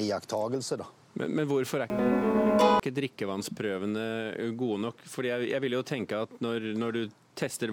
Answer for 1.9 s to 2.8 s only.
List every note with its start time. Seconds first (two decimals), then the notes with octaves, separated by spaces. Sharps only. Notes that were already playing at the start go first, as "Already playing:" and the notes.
Already playing: B2 G#3
1.99 B3
2.11 C#4
2.22 A3
2.34 G#3
2.46 G#3
2.59 E4 G#4 B4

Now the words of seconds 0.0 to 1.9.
iakttagelser. Men, men, hvorfor er